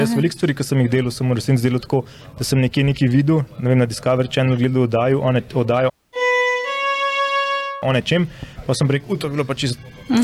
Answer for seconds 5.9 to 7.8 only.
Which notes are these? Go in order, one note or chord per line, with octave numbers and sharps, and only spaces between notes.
B4
C#5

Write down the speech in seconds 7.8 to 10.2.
o nečem, pa sem rekel, "U, to bi bilo pa čisto uh -huh.